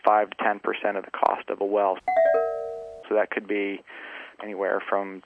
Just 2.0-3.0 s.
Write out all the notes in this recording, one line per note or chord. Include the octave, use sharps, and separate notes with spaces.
F#5
E5
D5
A#4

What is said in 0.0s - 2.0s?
5 to 10% of the cost of a well.